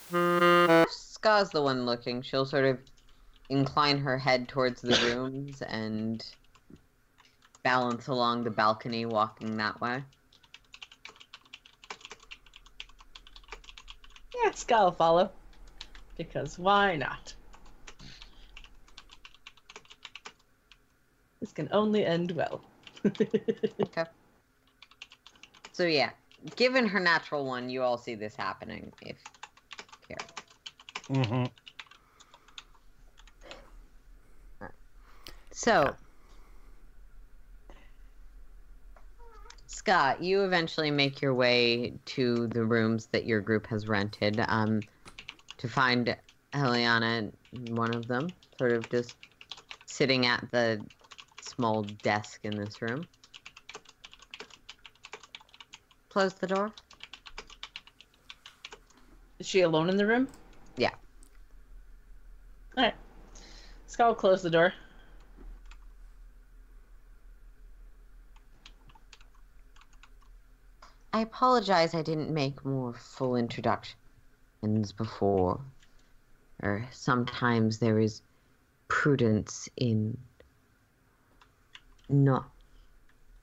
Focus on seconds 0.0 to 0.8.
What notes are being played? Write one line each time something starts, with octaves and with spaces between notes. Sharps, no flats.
F3
F3
E3